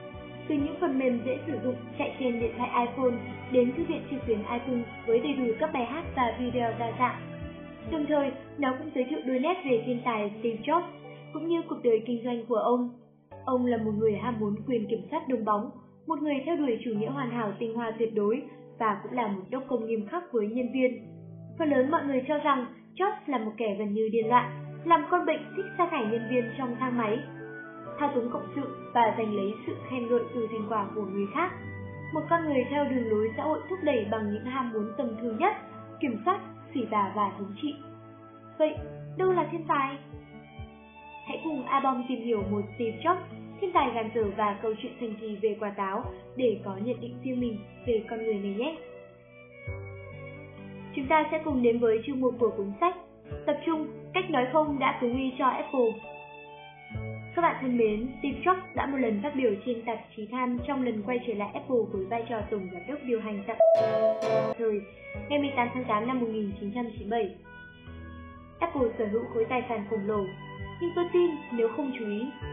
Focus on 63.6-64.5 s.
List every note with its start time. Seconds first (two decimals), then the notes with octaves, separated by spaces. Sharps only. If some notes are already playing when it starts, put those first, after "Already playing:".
Already playing: E5
63.75 C#3 F#3 A3 C4
64.22 C#3 F#3 A3 C4 E5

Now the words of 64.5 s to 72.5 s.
thời ngày 18 tháng 8 năm 1997. Apple sở hữu khối tài sản khổng lồ, nhưng tôi tin nếu không chú ý,